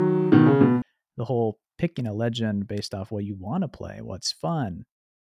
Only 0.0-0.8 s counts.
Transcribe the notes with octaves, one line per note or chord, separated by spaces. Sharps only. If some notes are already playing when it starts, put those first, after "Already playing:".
Already playing: D#3 F#3
B2 D#3
C#3
B2